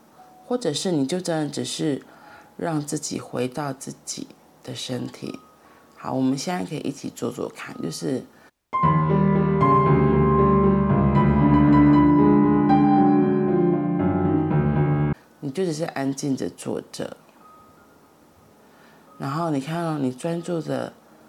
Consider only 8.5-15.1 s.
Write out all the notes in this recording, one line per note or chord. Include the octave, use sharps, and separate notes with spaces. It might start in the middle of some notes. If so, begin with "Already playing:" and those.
C6
D#2 B5
G3
G3
C#3 C6
D2
D2
G3
G3
C#2
D2 B5
D3
B5
D3
B5
F3 B5
G#3
G#3
D3 G5
F#3
D3
F3
F3
F#2
D#3
D2
D2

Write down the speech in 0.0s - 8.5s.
或者是你就真的只是让自己回到自己的身体。好，我们现在可以一起做做看，就是